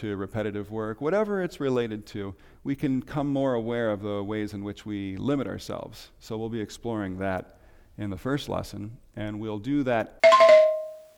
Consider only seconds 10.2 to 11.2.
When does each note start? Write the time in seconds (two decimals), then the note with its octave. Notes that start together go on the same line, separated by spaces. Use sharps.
10.24 E5
10.32 C6
10.40 E5
10.49 D#5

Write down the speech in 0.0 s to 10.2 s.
to repetitive work, whatever it's related to, we can come more aware of the ways in which we limit ourselves. So we'll be exploring that in the first lesson. And we'll do that